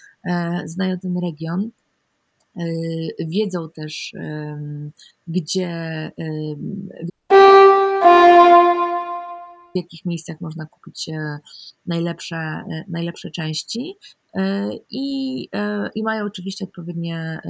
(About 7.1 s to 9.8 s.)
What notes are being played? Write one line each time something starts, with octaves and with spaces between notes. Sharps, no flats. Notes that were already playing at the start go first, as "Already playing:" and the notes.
G4
F4